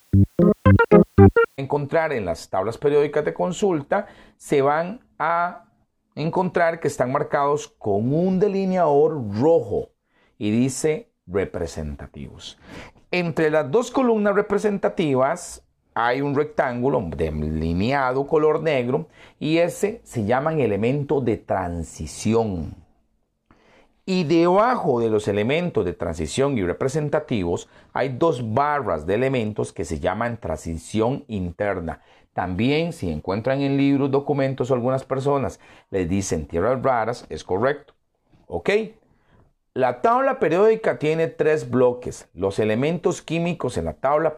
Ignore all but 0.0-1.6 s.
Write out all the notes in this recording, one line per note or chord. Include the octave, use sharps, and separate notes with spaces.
G2
F3 G#3
G2 C5
A#4
F3 G#3 G#4
G2 G4
A#4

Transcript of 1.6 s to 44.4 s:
encontrar en las tablas periódicas de consulta, se van a encontrar que están marcados con un delineador rojo y dice representativos. Entre las dos columnas representativas hay un rectángulo delineado color negro y ese se llama elemento de transición. Y debajo de los elementos de transición y representativos hay dos barras de elementos que se llaman transición interna. También si encuentran en libros, documentos o algunas personas les dicen tierras raras, es correcto. ¿Ok? La tabla periódica tiene tres bloques. Los elementos químicos en la tabla